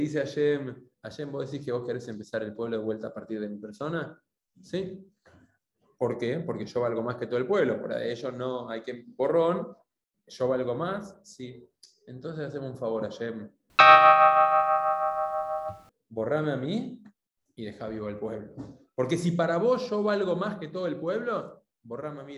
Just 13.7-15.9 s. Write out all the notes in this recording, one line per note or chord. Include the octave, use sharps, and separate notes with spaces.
D#5 G5 C#6 D#6 E6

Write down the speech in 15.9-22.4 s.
borrame a mí y deja vivo al pueblo. Porque si para vos yo valgo más que todo el pueblo, borrame a mí y